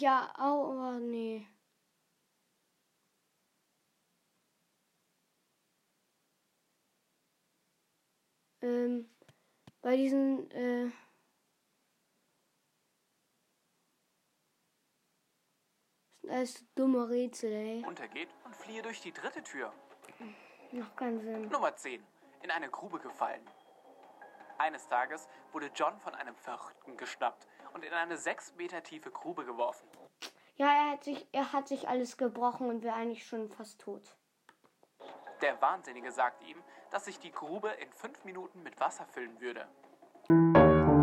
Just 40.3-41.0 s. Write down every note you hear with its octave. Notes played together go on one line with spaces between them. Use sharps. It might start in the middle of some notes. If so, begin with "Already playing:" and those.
Already playing: E3
D#2 C#5
D3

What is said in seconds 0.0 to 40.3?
ja auch. Oh, nee. Ähm, bei diesen, äh. Das so dumme Rätsel, ey. untergeht und fliehe durch die dritte Tür. Macht keinen Sinn. Nummer 10. In eine Grube gefallen. Eines Tages wurde John von einem Verrückten geschnappt und in eine sechs Meter tiefe Grube geworfen. Ja, er hat sich, er hat sich alles gebrochen und wäre eigentlich schon fast tot. Der Wahnsinnige sagte ihm, dass sich die Grube in fünf Minuten mit Wasser füllen würde.